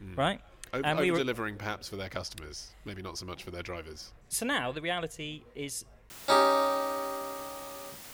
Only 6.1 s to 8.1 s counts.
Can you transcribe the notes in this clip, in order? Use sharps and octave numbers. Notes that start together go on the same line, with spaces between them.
C#4 D#4 G4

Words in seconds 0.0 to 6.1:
Right? Over, And we were- delivering perhaps for their customers, maybe not so much for their drivers. So now the reality is